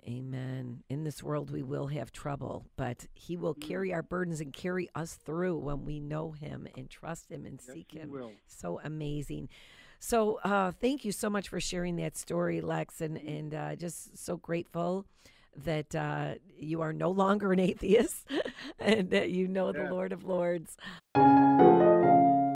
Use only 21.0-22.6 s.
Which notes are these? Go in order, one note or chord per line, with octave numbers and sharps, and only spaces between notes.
C#3 G#5
G#5
F3 A3 F#5
D#5
C#3 F5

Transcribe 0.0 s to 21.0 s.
Amen. In this world, we will have trouble, but He will carry our burdens and carry us through when we know Him and trust Him and seek He Him. will. So amazing. So, uh, thank you so much for sharing that story, Lex, and and uh, just so grateful that uh, you are no longer an atheist and that you know the Lord of Lords,